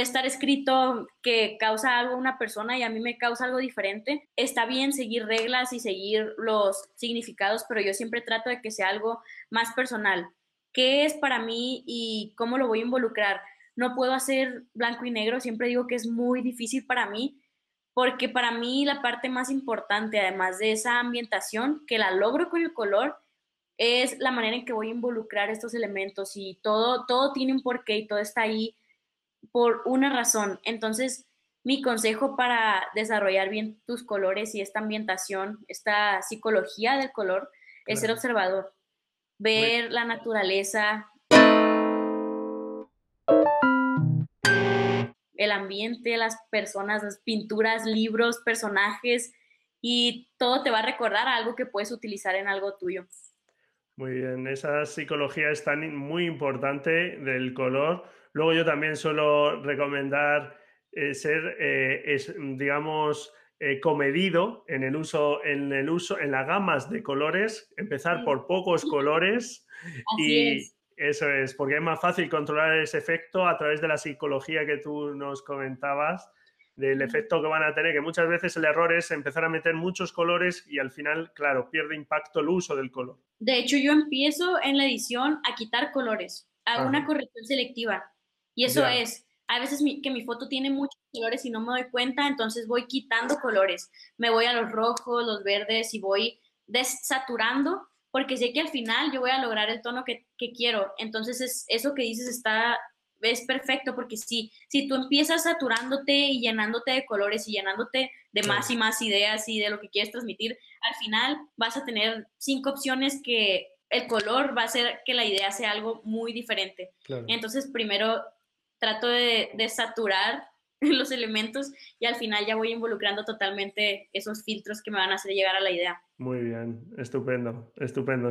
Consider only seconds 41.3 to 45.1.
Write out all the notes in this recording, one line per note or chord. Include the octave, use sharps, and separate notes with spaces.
A3 C4 D#4 B4
D#4 A#4 C5 C#5 E5
D5 A5
C4 B5 F6
B2 D#3
G2 A#2 F#3 G4 G#4 G6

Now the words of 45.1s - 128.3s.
el ambiente, las personas, las pinturas, libros, personajes y todo te va a recordar algo que puedes utilizar en algo tuyo. Muy bien, esa psicología es tan muy importante del color. Luego yo también suelo recomendar eh, ser, eh, digamos, eh, comedido en el uso, en el uso, en las gamas de colores, empezar por pocos colores y eso es, porque es más fácil controlar ese efecto a través de la psicología que tú nos comentabas, del efecto que van a tener, que muchas veces el error es empezar a meter muchos colores y al final, claro, pierde impacto el uso del color. De hecho, yo empiezo en la edición a quitar colores, hago una corrección selectiva y eso es hay veces que mi foto tiene muchos colores y no me doy cuenta, entonces voy quitando colores. Me voy a los rojos, los verdes y voy desaturando porque sé que al final yo voy a lograr el tono que, quiero. Entonces es, eso que dices está es perfecto porque si, si tú empiezas saturándote y llenándote de colores y llenándote de más y más ideas y de lo que quieres transmitir, al final vas a tener cinco opciones que el color va a hacer que la idea sea algo muy diferente. Entonces, primero trato de, saturar los elementos y al final ya voy involucrando totalmente esos filtros que me van a hacer llegar a la idea. Muy bien, estupendo, estupendo.